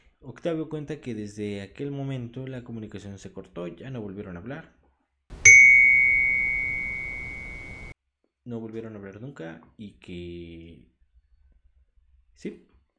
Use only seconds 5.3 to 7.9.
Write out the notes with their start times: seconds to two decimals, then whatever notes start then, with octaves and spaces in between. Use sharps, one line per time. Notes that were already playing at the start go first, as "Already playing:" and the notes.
5.45 C7 C#7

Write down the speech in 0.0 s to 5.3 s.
Octavio cuenta que desde aquel momento la comunicación se cortó, ya no volvieron a hablar